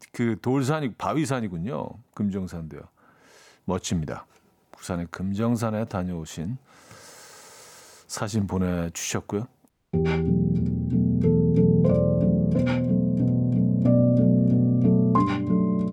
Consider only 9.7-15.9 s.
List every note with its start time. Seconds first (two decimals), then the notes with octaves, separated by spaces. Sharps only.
9.93 E2 G4
10.26 B2 F#3 A3
10.59 E2
10.92 B2 F#3 A3
11.24 E2 A4
11.57 B2 F#3 A3 A4
11.84 C5
11.89 E2 D5
12.22 B2 F#3 A3
12.55 B2 C5
12.88 F#3 A3
13.20 B2
13.52 F#3 A3
13.85 B2 D5
14.18 F#3 A3
14.51 B2
14.84 F#3 A3
15.15 G2 C6
15.48 F#3 A3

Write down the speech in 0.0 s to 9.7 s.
그 돌산이, 바위산이군요. 금정산도요. 멋집니다. 부산의 금정산에 다녀오신 사진 보내주셨고요.